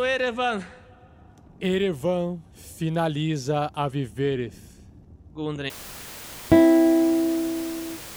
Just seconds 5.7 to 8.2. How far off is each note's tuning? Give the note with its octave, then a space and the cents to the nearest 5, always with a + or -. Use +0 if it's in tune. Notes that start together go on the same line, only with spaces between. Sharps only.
C4 +0 E4 -5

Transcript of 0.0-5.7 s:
Erevan. Erevan finaliza a Viverith. Gundren